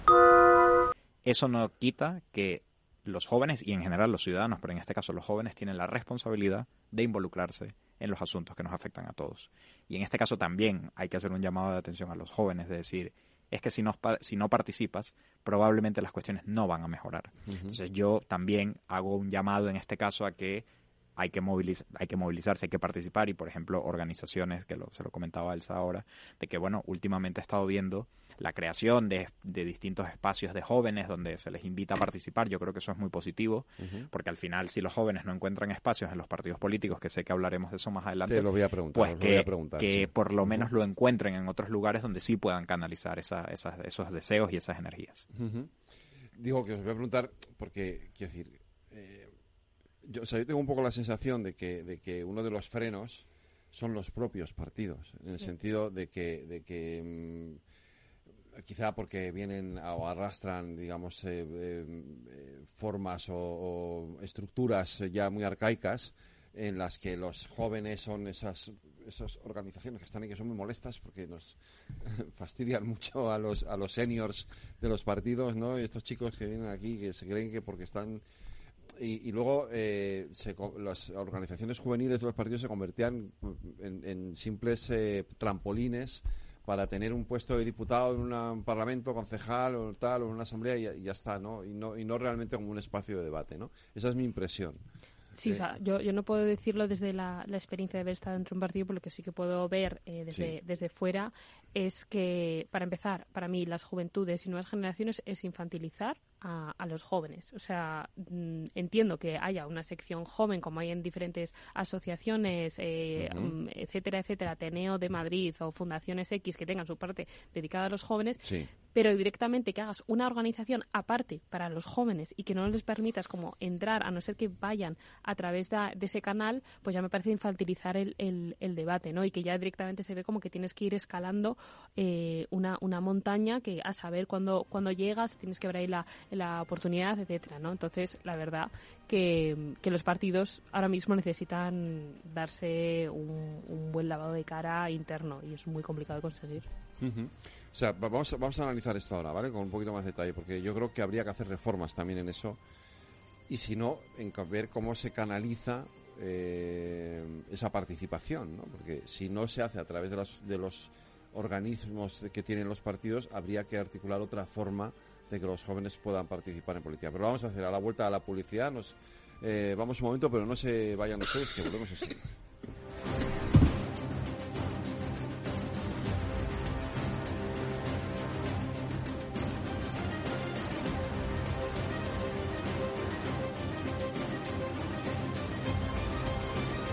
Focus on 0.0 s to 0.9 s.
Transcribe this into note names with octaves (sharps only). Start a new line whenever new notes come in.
F4 B4 D#6